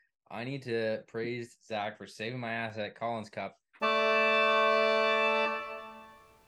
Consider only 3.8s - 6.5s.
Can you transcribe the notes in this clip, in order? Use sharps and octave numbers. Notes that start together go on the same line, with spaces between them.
A3 D5 A5